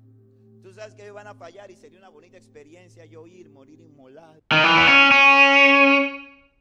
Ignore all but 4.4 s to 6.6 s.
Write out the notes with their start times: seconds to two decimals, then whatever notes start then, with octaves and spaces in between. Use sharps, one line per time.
4.52 D#3
4.64 E3
4.77 B3
4.87 C#4
5.11 C#4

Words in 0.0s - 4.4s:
Tú sabes que van a fallar y sería una bonita experiencia yo ir, morir inmolado.